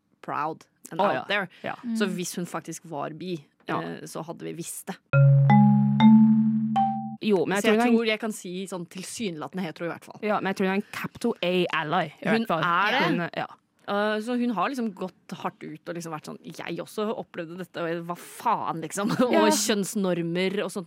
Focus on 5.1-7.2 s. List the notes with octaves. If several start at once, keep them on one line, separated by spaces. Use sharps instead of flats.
C#3
G#3
A3
G5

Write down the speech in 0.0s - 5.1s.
proud and oh, out ja. there. Ja. Så hvis hun faktisk var bi, Ja. eh, så hadde vi visst det.